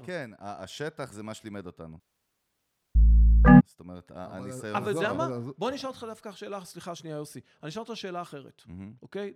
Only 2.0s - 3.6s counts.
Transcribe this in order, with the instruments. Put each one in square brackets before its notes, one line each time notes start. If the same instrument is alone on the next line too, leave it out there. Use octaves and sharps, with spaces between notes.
[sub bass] A1
[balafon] D3 F#3 B3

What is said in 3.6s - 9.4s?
זאת אומרת, הניסיון אבל יודע מה? בוא נשאל אותך דווקא שאלה, סליחה שנייה יוסי. אני אשאל אותך שאלה אחרת. אוקיי?